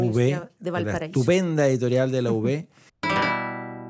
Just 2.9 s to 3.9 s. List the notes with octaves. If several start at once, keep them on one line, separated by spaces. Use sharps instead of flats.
E4
G3
B2
E4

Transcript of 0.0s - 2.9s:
Universidad de la Valparaíso. estupenda editorial de la UB.